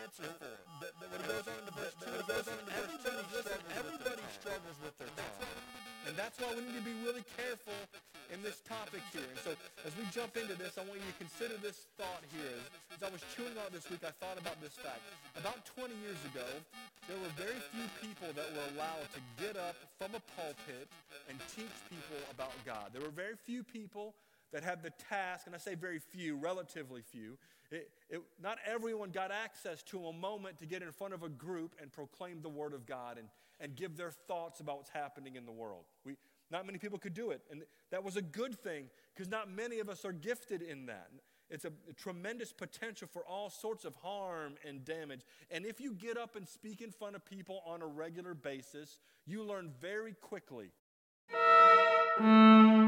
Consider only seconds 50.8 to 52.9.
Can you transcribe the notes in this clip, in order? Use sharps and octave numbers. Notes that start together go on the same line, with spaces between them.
A#4 E5
A3